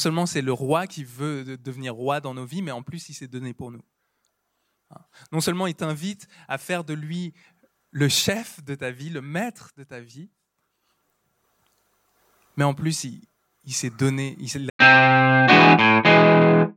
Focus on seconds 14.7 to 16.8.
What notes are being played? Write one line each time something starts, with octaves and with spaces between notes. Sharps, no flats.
C3 C4
E3 G#3 A3 B3 D4 F#4
A2
E3 G#3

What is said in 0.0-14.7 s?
seulement c'est le roi qui veut devenir roi dans nos vies, mais en plus il s'est donné pour nous. Non seulement il t'invite à faire de lui le chef de ta vie, le maître de ta vie, mais en plus il, s'est donné, il